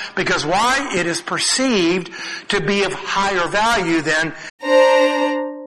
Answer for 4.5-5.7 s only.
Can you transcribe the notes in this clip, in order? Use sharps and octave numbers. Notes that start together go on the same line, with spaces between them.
D4 C5 A#5